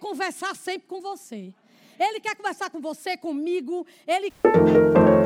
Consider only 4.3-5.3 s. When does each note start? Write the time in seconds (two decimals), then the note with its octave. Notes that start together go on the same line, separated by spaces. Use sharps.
4.45 A4
4.54 F2 D#3 A3 A#4
4.75 A#4
4.95 F2 D#3 A3 C5
5.07 C#5